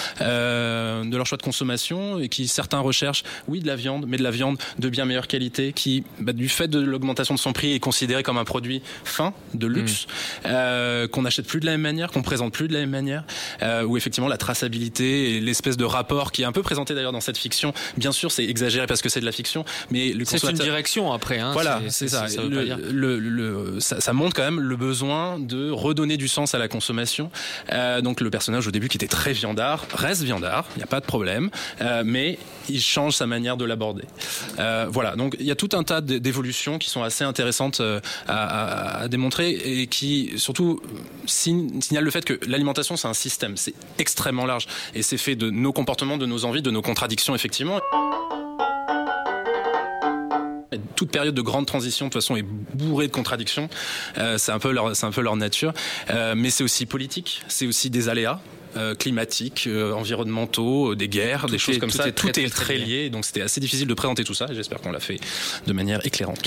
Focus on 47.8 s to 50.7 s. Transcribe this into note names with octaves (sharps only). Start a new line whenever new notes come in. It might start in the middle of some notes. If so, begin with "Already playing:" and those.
Already playing: C#5
D4
E4
D4
C#4
D4 F#5
C#4 F#5
G3 F#5
A#3 G5
G3
A#3
F#3
D3
D3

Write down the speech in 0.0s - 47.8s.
euh, de leur choix de consommation et qui certains recherchent, oui, de la viande, mais de la viande de bien meilleure qualité, qui, bah, du fait de l'augmentation de son prix, est considéré comme un produit fin, de luxe, mmh. euh, qu'on n'achète plus de la même manière, qu'on présente plus de la même manière, euh, où effectivement la traçabilité et l'espèce de rapport qui est un peu présenté d'ailleurs dans cette fiction. Bien sûr, c'est exagéré parce que c'est de la fiction, mais le c'est une direction après. Hein, voilà, c'est ça. Ça, le, le, le, ça, ça, montre quand même le besoin de redonner du sens à la consommation. Euh, donc le personnage au début qui était très viandard reste viandard, il n'y a pas de problème, euh, mais il change sa manière de l'aborder. Euh, voilà, donc il y a tout un tas d'évolutions qui sont assez intéressantes euh, à, démontrer et qui surtout signalent le fait que l'alimentation c'est un système, c'est extrêmement large et c'est fait de nos comportements, de nos envies, de nos contradictions effectivement.